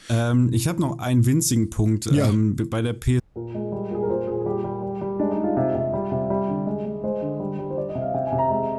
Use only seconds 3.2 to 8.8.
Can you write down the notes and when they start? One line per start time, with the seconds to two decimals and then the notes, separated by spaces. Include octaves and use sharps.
3.36 A#2 A#4
3.55 G#3
3.72 G3
3.91 A#2 G#4
4.02 A#4
4.09 A#2 C5
4.27 A#2 G#4
4.41 G#4
4.46 G3 G4
4.64 G3
4.82 G3
5.01 G3
5.19 G#3 D4
5.31 D#4
5.38 G#3
5.44 F4
5.57 C3
5.75 C3
5.93 G3
6.12 C3
6.30 G3
6.48 D3
6.66 G#3
6.85 G#3
7.04 G#3 C5
7.21 D3
7.40 G3
7.59 G3
7.71 C5
7.77 G3 D5
7.89 D#5
7.95 C3
8.02 F5
8.14 C3 G5
8.27 G#5
8.32 C3
8.38 A#5
8.50 G#3 A#5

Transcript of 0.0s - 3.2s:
Ähm, ich habe noch einen winzigen Punkt. Ja. Ähm, bei der